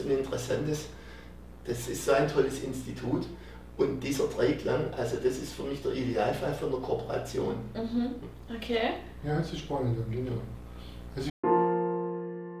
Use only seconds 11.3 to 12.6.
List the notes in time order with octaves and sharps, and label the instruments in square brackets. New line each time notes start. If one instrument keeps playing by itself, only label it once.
[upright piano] F3 A#3 F4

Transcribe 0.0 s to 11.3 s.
und Interessantes. Das ist so ein tolles Institut. Und dieser Dreiklang, also das ist für mich der Idealfall von der Kooperation. Mhm. Okay. Ja, das ist spannend, genau. Also